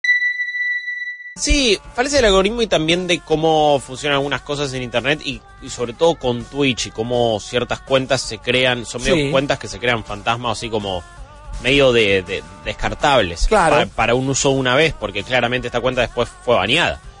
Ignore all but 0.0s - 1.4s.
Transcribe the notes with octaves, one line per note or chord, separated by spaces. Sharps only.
B6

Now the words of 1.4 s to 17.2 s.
sí, parece el algoritmo y también de cómo funcionan algunas cosas en internet y, y sobre todo con Twitch y cómo ciertas cuentas se crean, son medio Sí. cuentas que se crean fantasmas así como medio de, de- descartables Claro. para, para un uso una vez, porque claramente esta cuenta después fue baneada.